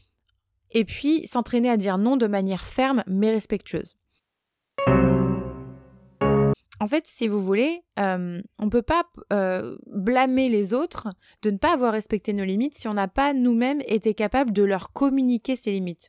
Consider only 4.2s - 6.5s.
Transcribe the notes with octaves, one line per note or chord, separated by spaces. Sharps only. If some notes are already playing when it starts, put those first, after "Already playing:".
C#5
C2 C3 F#3 C5
C#2 C#3 G#3 C#5